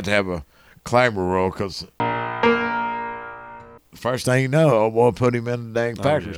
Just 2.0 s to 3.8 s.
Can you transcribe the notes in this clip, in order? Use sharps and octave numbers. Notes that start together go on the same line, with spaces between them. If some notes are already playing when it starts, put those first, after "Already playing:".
Already playing: A#1 A#2
A#3 A#4